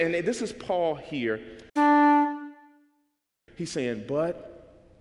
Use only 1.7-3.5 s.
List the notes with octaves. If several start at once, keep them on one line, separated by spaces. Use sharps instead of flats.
D4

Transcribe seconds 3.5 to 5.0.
He's saying, but